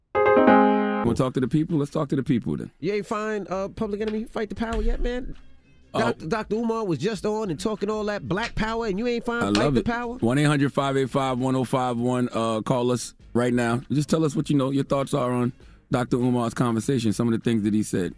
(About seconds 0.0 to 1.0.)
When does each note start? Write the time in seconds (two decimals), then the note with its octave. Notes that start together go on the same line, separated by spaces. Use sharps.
0.15 G#4 C5
0.26 G#4 C5
0.36 C4 D#4
0.47 G#3 C4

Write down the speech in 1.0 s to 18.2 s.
You want to talk to the people? Let's talk to the people then. You ain't find uh, Public Enemy Fight the Power yet, man? Dr. Dr. Umar was just on and talking all that black power, and you ain't find I Fight love the. Power? 1 800 585 1051. Uh, Call us right now. Just tell us what you know, your thoughts are on Dr. Umar's conversation, some of the things that he said.